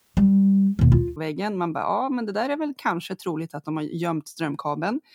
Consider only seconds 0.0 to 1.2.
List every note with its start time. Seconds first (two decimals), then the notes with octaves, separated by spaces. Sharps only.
0.17 G3
0.79 D#2 B2
0.92 F4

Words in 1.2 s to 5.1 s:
väggen. Man bara, ja men det där är väl kanske troligt att de har gömt strömkabeln.